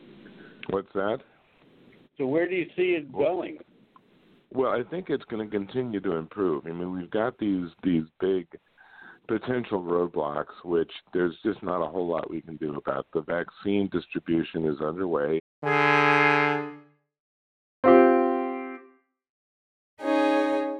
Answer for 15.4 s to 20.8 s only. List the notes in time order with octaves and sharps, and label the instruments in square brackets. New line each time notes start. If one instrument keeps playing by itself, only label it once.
[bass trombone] D3 [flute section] G#4 G#5
[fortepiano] C4 F4 G4
[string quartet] C#4 D#4 G#4 C#5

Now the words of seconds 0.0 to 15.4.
what's that? So where do you see it Well- going? Well, I think it's going to continue to improve. I mean, we've got these these big potential roadblocks, which there's just not a whole lot we can do about. The vaccine distribution is underway.